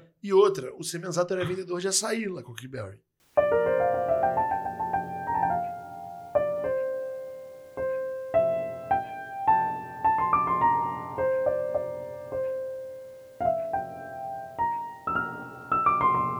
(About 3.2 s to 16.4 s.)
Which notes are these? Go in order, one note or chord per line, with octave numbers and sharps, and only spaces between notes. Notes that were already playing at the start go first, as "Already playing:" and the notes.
D5
A#4
C5
F5
F5
E5
G5
A5
G5
G5
A5
G5
A#5
A5
G5
F5
D5
C5
C5
E5
G5
A5
A5
C6
D6
C6
A#5
C5
D5
D5
C5
F5
E5
G5
A#5
E6
F6
E6
D6
C6
C6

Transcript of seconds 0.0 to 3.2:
e outra, o Semenzato era vendedor de açaí lá com o Berry.